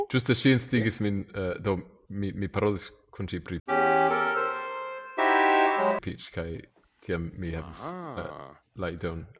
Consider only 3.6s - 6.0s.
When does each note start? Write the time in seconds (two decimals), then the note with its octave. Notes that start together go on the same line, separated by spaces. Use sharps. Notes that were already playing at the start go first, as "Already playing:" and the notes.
3.68 E2 C#4 G4
4.10 A4 A#4
4.36 C5
5.18 D#4 E4 F#4 G4 C5 E5
5.78 F#3 G#3